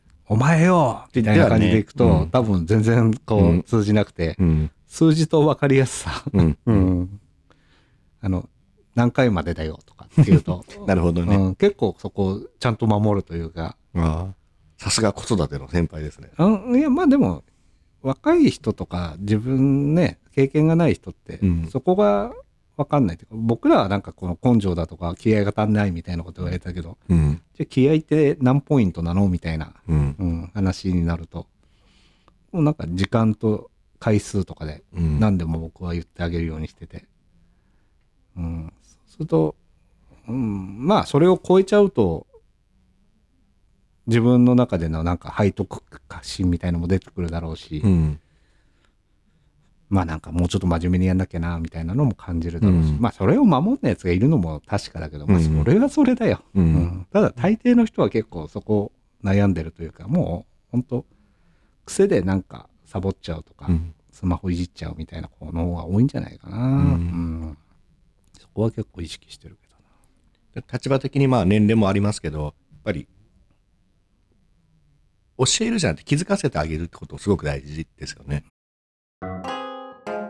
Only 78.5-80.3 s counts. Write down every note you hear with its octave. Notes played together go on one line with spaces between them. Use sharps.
F#2 F#4 E5
C4 G4 G#4 B4
F3 G#3